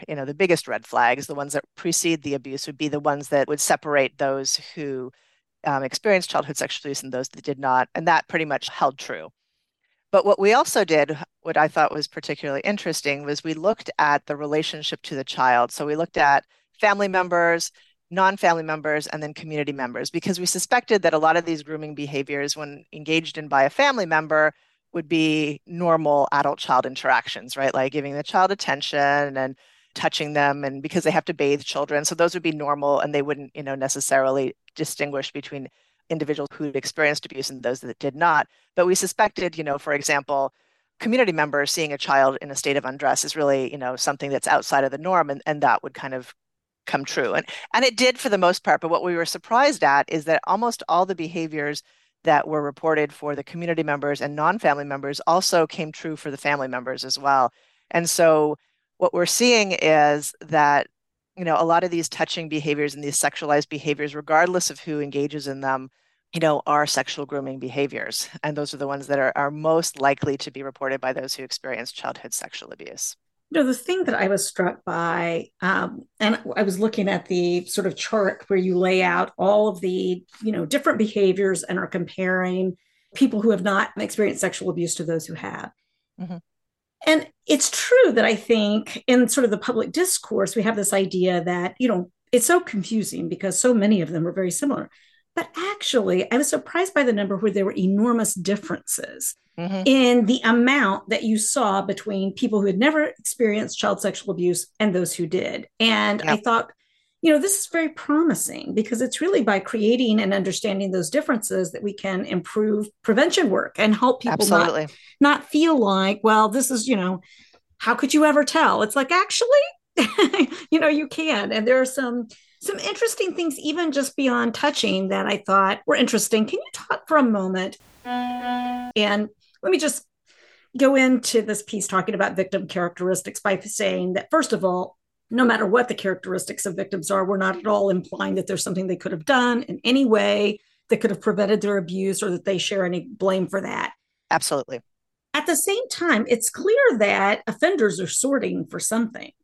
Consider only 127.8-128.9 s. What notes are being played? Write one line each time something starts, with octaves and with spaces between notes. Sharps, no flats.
B3
B3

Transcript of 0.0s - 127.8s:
you know, the biggest red flags, the ones that precede the abuse would be the ones that would separate those who um, experienced childhood sexual abuse and those that did not. And that pretty much held true. But what we also did, what I thought was particularly interesting, was we looked at the relationship to the child. So we looked at family members, non family members, and then community members, because we suspected that a lot of these grooming behaviors, when engaged in by a family member, would be normal adult child interactions, right? Like giving the child attention and touching them and because they have to bathe children so those would be normal and they wouldn't you know necessarily distinguish between individuals who'd experienced abuse and those that did not. But we suspected, you know, for example, community members seeing a child in a state of undress is really, you know, something that's outside of the norm, and, and that would kind of come true. And and it did for the most part. But what we were surprised at is that almost all the behaviors that were reported for the community members and non-family members also came true for the family members as well. And so what we're seeing is that you know a lot of these touching behaviors and these sexualized behaviors regardless of who engages in them you know are sexual grooming behaviors and those are the ones that are, are most likely to be reported by those who experience childhood sexual abuse you know the thing that i was struck by um, and i was looking at the sort of chart where you lay out all of the you know different behaviors and are comparing people who have not experienced sexual abuse to those who have mm-hmm. And it's true that I think in sort of the public discourse, we have this idea that, you know, it's so confusing because so many of them are very similar. But actually, I was surprised by the number where there were enormous differences mm-hmm. in the amount that you saw between people who had never experienced child sexual abuse and those who did. And yep. I thought, you know, this is very promising because it's really by creating and understanding those differences that we can improve prevention work and help people not, not feel like, well, this is, you know, how could you ever tell? It's like, actually, you know, you can. And there are some some interesting things, even just beyond touching, that I thought were interesting. Can you talk for a moment?